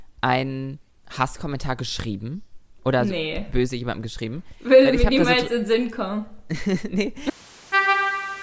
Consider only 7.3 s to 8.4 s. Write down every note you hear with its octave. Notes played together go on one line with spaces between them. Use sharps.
G4
G4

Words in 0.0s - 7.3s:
einen Hasskommentar geschrieben? Oder nee. böse jemandem geschrieben? Würde mir niemals so, in Sinn kommen. nee,